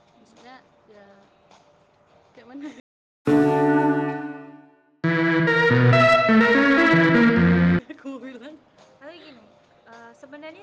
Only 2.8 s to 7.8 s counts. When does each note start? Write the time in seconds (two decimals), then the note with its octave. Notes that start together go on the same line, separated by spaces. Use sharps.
3.27 D3 C#4 D4 F#4 E5
5.04 E3
5.47 A#4
5.70 B2
5.93 E5
6.28 A3
6.41 A#4
6.55 C#4
6.78 E4
6.93 E3
7.14 A#3
7.36 F2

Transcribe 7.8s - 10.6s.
aku mau bilang? tapi gini uh, sebenarnya